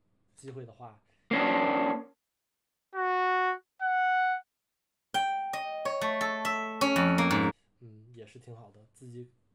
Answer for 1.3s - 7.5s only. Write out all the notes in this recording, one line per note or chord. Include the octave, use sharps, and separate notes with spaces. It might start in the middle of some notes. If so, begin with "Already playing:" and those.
A#3 C#4 D4
F#4
F#5
G5
D#5
C#5
A3
A4
E5
C#4
F2
A#3
G#2